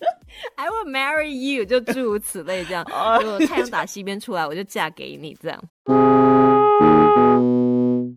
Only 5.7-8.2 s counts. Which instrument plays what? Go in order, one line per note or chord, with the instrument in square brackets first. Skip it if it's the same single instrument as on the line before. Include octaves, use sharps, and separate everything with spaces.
[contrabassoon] C3 [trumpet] G#4
[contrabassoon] D#2
B2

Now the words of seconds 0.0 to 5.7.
will marry you，就诸如此类这样。如果太阳打西边出来，我就嫁给你这样。